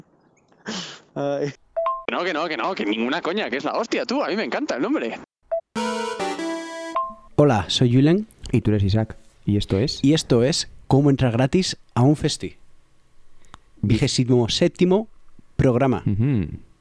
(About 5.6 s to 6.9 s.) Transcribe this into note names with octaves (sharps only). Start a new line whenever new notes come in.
A3 A#4 B4
F#3 D4 G4
E4